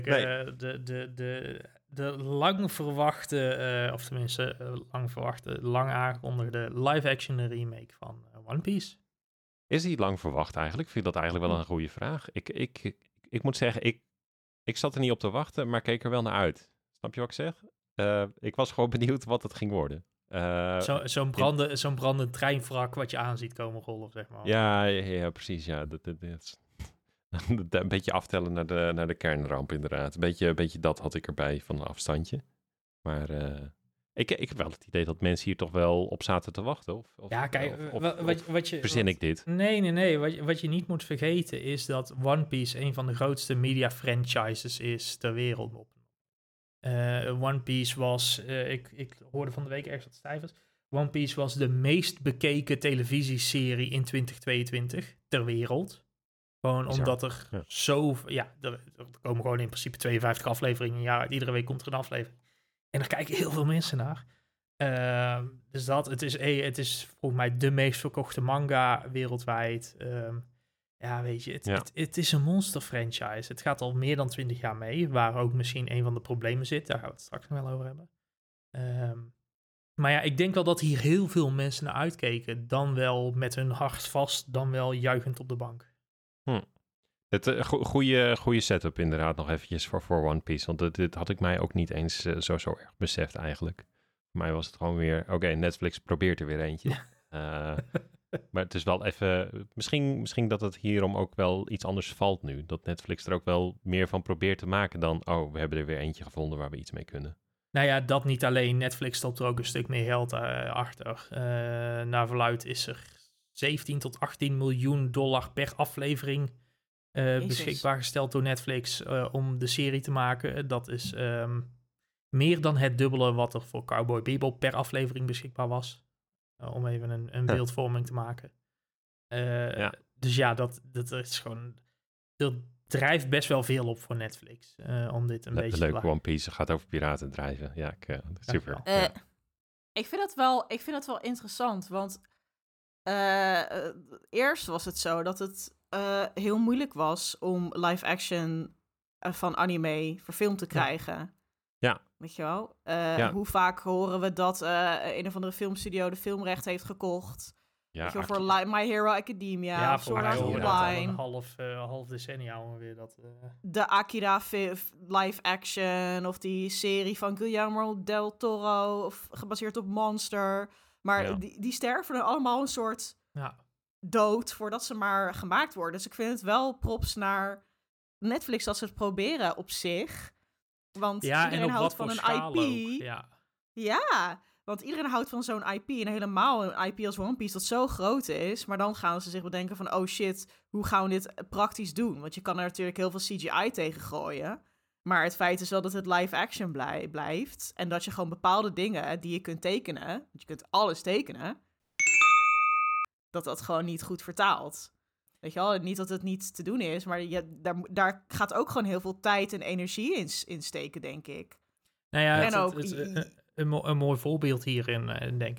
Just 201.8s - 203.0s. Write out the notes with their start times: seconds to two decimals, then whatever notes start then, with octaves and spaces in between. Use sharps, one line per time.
202.00 C#7
202.07 E7
202.14 D7
202.21 D#6